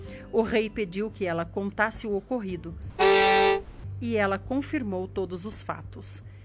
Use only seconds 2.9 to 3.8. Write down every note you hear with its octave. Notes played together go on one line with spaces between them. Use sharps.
G3 G4 A4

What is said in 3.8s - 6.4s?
e ela confirmou todos os fatos.